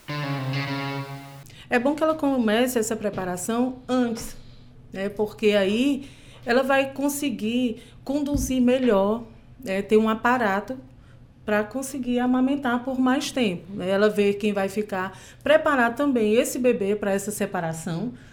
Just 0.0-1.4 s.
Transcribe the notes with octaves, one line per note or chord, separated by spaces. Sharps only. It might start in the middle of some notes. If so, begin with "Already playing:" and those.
D3
C#3
C3
C#3
C#3